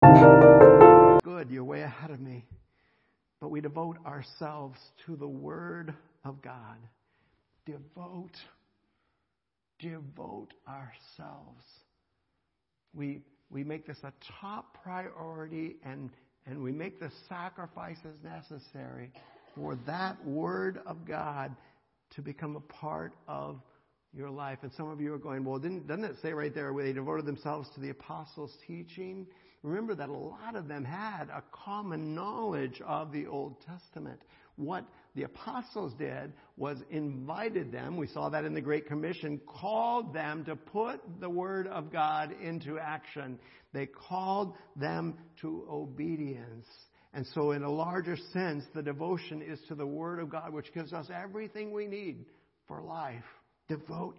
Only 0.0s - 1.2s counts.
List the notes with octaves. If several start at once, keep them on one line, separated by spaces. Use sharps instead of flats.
C2 C3 D#3 F5 A5
A#4 D5
A#4 D5
A4 C5
F4 A4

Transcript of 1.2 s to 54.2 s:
good. You're way ahead of me. But we devote ourselves to the Word of God. Devote. Devote ourselves. We, we make this a top priority and, and we make the sacrifices necessary for that Word of God to become a part of your life. And some of you are going, well, didn't, doesn't it say right there where they devoted themselves to the apostles' teaching? Remember that a lot of them had a common knowledge of the Old Testament. What the apostles did was invited them, we saw that in the Great Commission, called them to put the Word of God into action. They called them to obedience. And so in a larger sense, the devotion is to the Word of God, which gives us everything we need for life. Devote